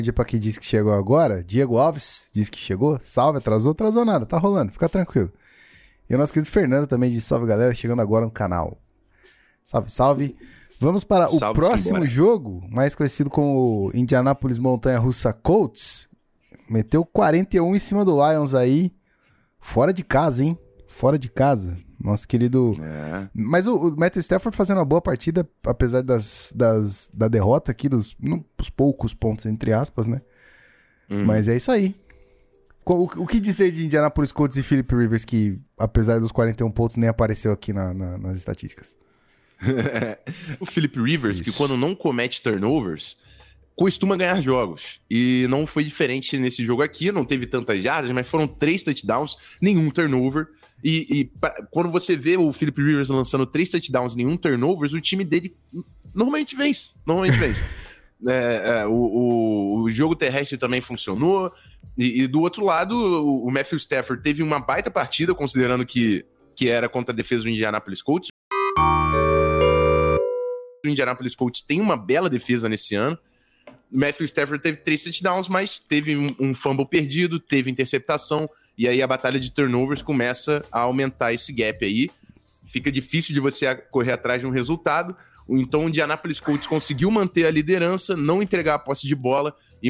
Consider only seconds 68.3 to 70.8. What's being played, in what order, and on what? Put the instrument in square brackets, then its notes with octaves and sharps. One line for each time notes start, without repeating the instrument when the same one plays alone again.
[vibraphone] G4 D6 [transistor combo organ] B5 C6 D#6
[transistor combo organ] D#2 D6 [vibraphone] F4 G5 A#5 [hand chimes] C#6
[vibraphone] G4 A4 C#5
[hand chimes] B4